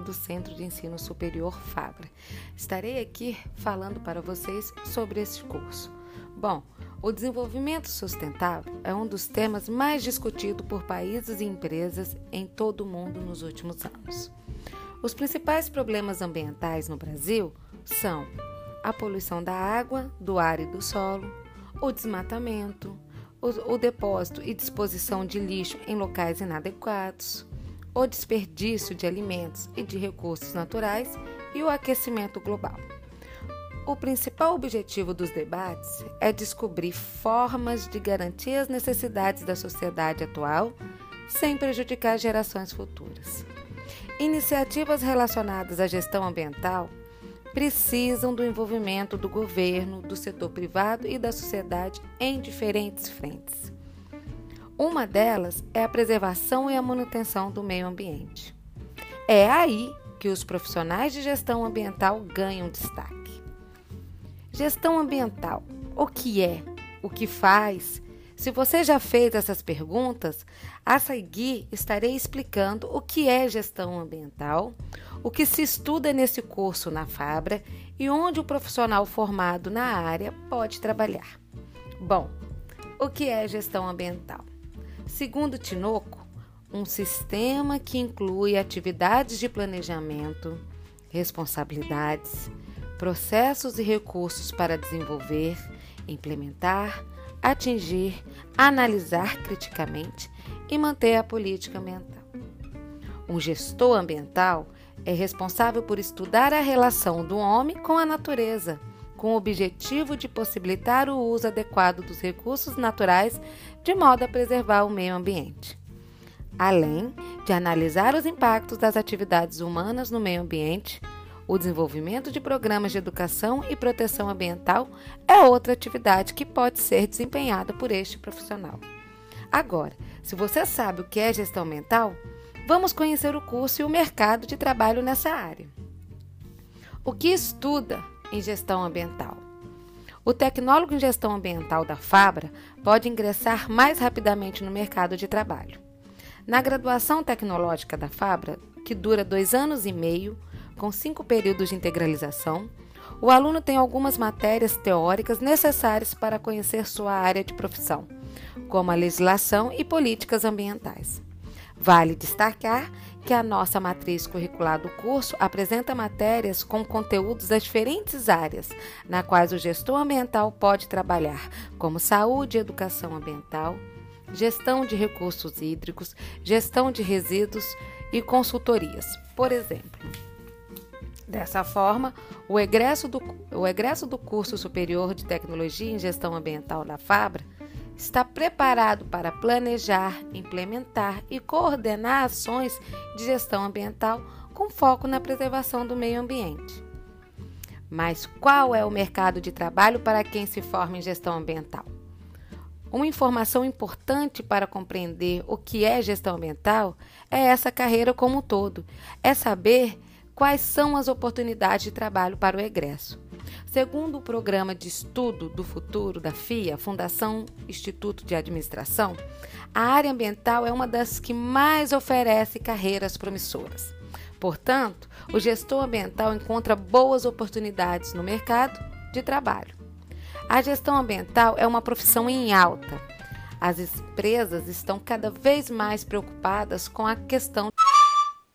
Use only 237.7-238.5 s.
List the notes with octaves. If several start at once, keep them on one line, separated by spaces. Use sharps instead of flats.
E6
C#6
D6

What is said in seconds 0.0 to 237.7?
do Centro de Ensino Superior Fabra. Estarei aqui falando para vocês sobre esse curso. Bom, o desenvolvimento sustentável é um dos temas mais discutidos por países e empresas em todo o mundo nos últimos anos. Os principais problemas ambientais no Brasil são a poluição da água, do ar e do solo, o desmatamento, o, o depósito e disposição de lixo em locais inadequados, o desperdício de alimentos e de recursos naturais e o aquecimento global. O principal objetivo dos debates é descobrir formas de garantir as necessidades da sociedade atual sem prejudicar gerações futuras. Iniciativas relacionadas à gestão ambiental precisam do envolvimento do governo, do setor privado e da sociedade em diferentes frentes. Uma delas é a preservação e a manutenção do meio ambiente. É aí que os profissionais de gestão ambiental ganham destaque. Gestão ambiental: o que é? O que faz? Se você já fez essas perguntas, a seguir estarei explicando o que é gestão ambiental, o que se estuda nesse curso na Fabra e onde o profissional formado na área pode trabalhar. Bom, o que é gestão ambiental? Segundo Tinoco, um sistema que inclui atividades de planejamento, responsabilidades, processos e recursos para desenvolver, implementar, atingir, analisar criticamente e manter a política ambiental. Um gestor ambiental é responsável por estudar a relação do homem com a natureza, com o objetivo de possibilitar o uso adequado dos recursos naturais de modo a preservar o meio ambiente. Além de analisar os impactos das atividades humanas no meio ambiente, o desenvolvimento de programas de educação e proteção ambiental é outra atividade que pode ser desempenhada por este profissional. Agora, se você sabe o que é gestão ambiental, vamos conhecer o curso e o mercado de trabalho nessa área. O que estuda em gestão ambiental? O tecnólogo em gestão ambiental da Fabra pode ingressar mais rapidamente no mercado de trabalho. Na graduação tecnológica da Fabra, que dura dois anos e meio, com cinco períodos de integralização, o aluno tem algumas matérias teóricas necessárias para conhecer sua área de profissão, como a legislação e políticas ambientais. Vale destacar que a nossa matriz curricular do curso apresenta matérias com conteúdos das diferentes áreas, na quais o gestor ambiental pode trabalhar, como saúde e educação ambiental, gestão de recursos hídricos, gestão de resíduos e consultorias, por exemplo. Dessa forma, o egresso, do, o egresso do curso superior de tecnologia em gestão ambiental da Fabra está preparado para planejar, implementar e coordenar ações de gestão ambiental com foco na preservação do meio ambiente. Mas qual é o mercado de trabalho para quem se forma em gestão ambiental? Uma informação importante para compreender o que é gestão ambiental é essa carreira como um todo. É saber quais são as oportunidades de trabalho para o egresso. Segundo o Programa de Estudo do Futuro da FIA, Fundação Instituto de Administração, a área ambiental é uma das que mais oferece carreiras promissoras. Portanto, o gestor ambiental encontra boas oportunidades no mercado de trabalho. A gestão ambiental é uma profissão em alta. As empresas estão cada vez mais preocupadas com a questão